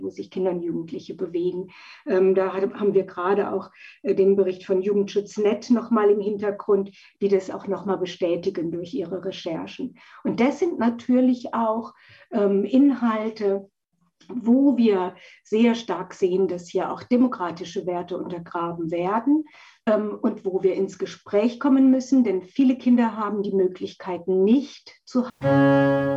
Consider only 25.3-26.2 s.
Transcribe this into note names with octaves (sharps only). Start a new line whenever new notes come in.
C#3 C#4